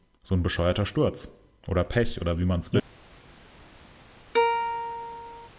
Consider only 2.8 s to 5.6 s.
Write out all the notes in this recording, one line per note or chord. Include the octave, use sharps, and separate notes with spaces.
A#4